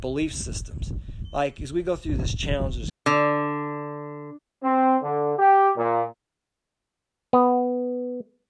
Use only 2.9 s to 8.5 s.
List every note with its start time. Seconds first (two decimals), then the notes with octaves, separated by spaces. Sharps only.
3.06 D3
4.62 C4
5.03 D3
5.38 G4
5.76 A#2
7.33 B3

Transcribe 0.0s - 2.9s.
belief systems. Like as we go through this challenge there's